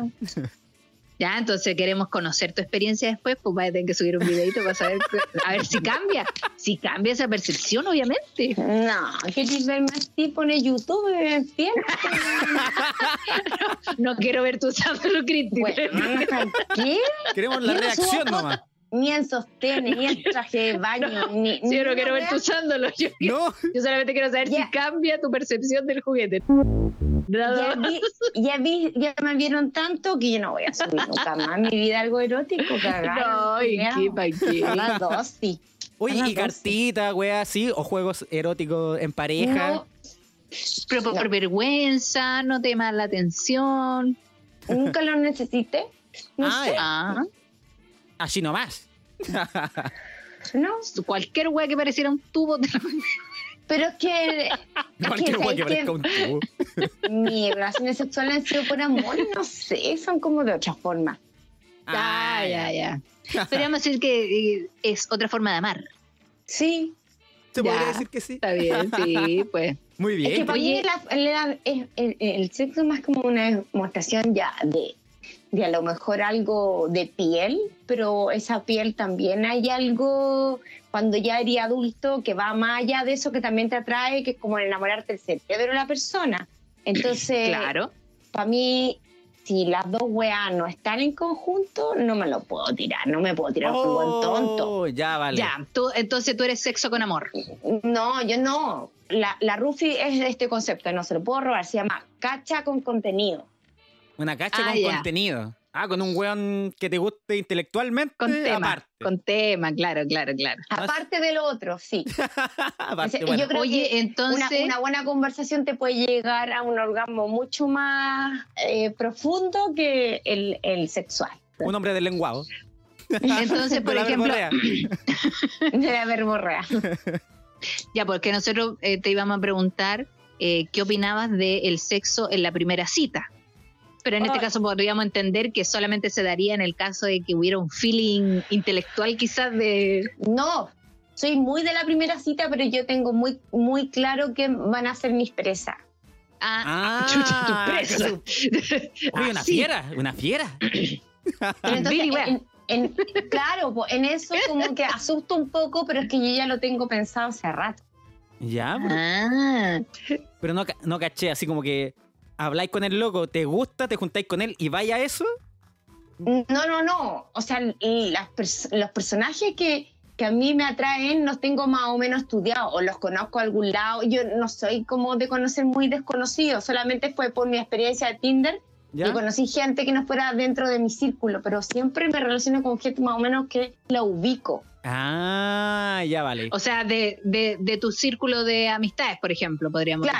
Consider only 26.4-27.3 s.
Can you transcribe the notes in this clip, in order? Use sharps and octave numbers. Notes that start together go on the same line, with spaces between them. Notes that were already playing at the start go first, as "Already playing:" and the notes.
C#4
A1
D2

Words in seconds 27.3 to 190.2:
Nada Ya, más. vi- ya, vi- ya me vieron tanto que yo no voy a subir nunca más mi vida algo erótico. Cagaron, No, ¿y qué, pa' qué? A las dos, sí. Oye, y dos, cartita, wea, así, o juegos eróticos en pareja. No, Pero por, No. por vergüenza, no te llama la atención. nunca lo necesité. No Ah, sé. Ah, Así nomás. No, cualquier wea que pareciera un tubo. te lo- pero es que. que, Cualquier wea ¿sabes que qué? parezca un tubo. Mis relaciones sexuales han sido por amor, no sé, son como de otra forma. Ah, ya, ya. Podríamos decir que eh, es otra forma de amar. Sí. ¿Se podría decir que sí? Está bien, sí, pues. Muy Es que bien. para Oye. mí la- la- es- el, el sexo es más como una demostración ya de, de a lo mejor algo de piel, pero esa piel también hay algo cuando ya eres adulto que va más allá de eso que también te atrae, que es como el enamorarte del cerebro de la persona. Entonces, Claro. para mí, si las dos weas no están en conjunto, no me lo puedo tirar, no me puedo tirar un buen tonto. Oh, ya, vale. Ya, tú, entonces tú eres sexo con amor. No, yo no. La, la Rufi es de este concepto, no se lo puedo robar, se llama cacha con contenido. Una cacha Ah, con ya. contenido. Ah, con un weón que te guste intelectualmente. Con tema. Aparte. Con tema, claro, claro, claro. Aparte de lo otro, sí. Aparte, bueno. yo creo Oye, que entonces. una, una buena conversación te puede llegar a un orgasmo mucho más eh, profundo que el, el sexual. Un hombre del lenguado. Entonces, por De la ejemplo. De la verborrea. ya, porque nosotros eh, te íbamos a preguntar eh, qué opinabas del sexo en la primera cita. Pero en este caso podríamos entender que solamente se daría en el caso de que hubiera un feeling intelectual quizás de... No, soy muy de la primera cita, pero yo tengo muy, muy claro que van a ser mis presas. Ah, Ah, chucha, tu presa. Oye, una Ah, fiera, una fiera. Pero entonces, en, en- claro, en eso como que asusto un poco, pero es que yo ya lo tengo pensado hace rato. Ya, bro. Ah, pero no, no caché, así como que habláis con el loco, te gusta, te juntáis con él y vaya eso. No, no, no. O sea, las pers- los personajes que, que a mí me atraen los tengo más o menos estudiados o los conozco a algún lado. Yo no soy como de conocer muy desconocidos, solamente fue por mi experiencia de Tinder ¿Ya? y conocí gente que no fuera dentro de mi círculo, pero siempre me relaciono con gente más o menos que la ubico. Ah, ya vale. o sea, de, de, de tu círculo de amistades, por ejemplo, podríamos Claro.